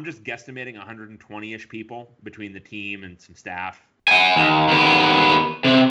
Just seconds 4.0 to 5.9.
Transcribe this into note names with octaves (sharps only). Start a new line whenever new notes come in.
F#5 G#5
D#2
D#2 B3
C3